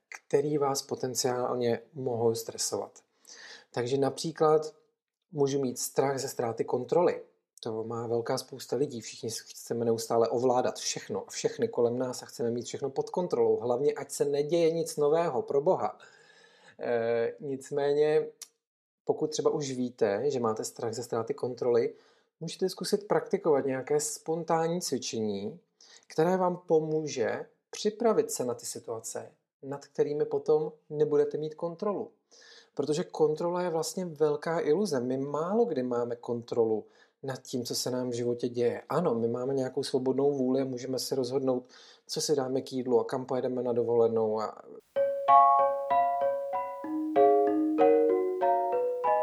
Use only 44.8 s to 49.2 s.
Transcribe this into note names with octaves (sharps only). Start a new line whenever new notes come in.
C#5
F5 G#5 C#6
C#5
F5 B5
C#5
F#5 B5
D#4
G#4 C#5 F5
D#4
A#4 C#5 F#5
F#4
C#5 F5 A#5
B4
D#5 G#5 B5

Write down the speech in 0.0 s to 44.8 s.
které vás potenciálně mohou stresovat. Takže například můžu mít strach ze ztráty kontroly. To má velká spousta lidí. Všichni chceme neustále ovládat všechno a všechny kolem nás a chceme mít všechno pod kontrolou. Hlavně, ať se neděje nic nového, pro boha. E, nicméně pokud třeba už víte, že máte strach ze ztráty kontroly, můžete zkusit praktikovat nějaké spontánní cvičení, které vám pomůže připravit se na ty situace, nad kterými potom nebudete mít kontrolu. Protože kontrola je vlastně velká iluze. My málo kdy máme kontrolu nad tím, co se nám v životě děje. Ano, my máme nějakou svobodnou vůli a můžeme si rozhodnout, co si dáme k jídlu a kam pojedeme na dovolenou a